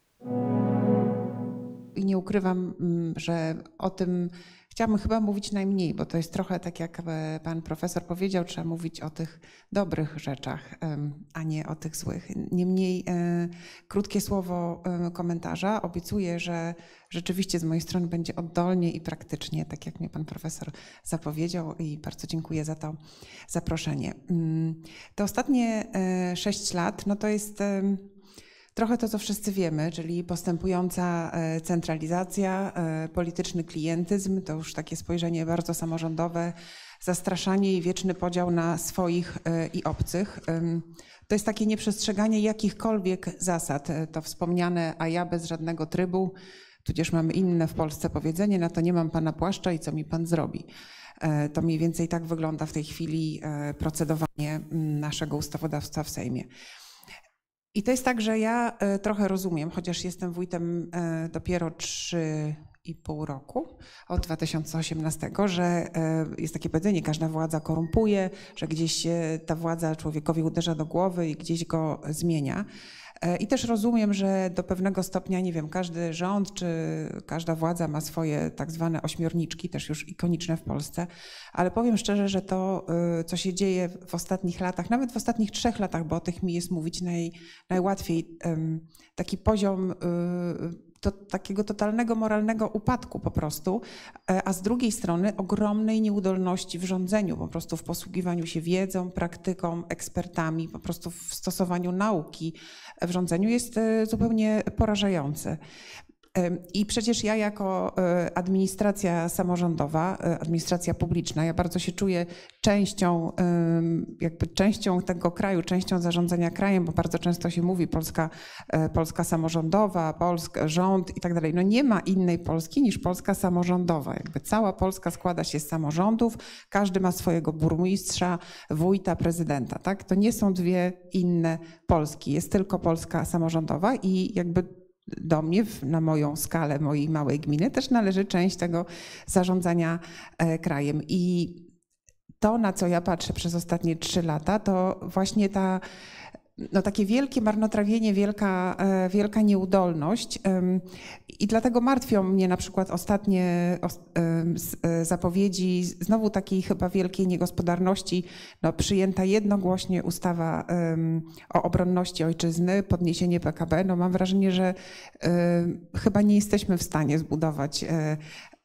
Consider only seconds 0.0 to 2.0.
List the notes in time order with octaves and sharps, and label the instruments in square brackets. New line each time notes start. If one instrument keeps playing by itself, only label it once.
[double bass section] A#2 C#3 F#3 G#3 B3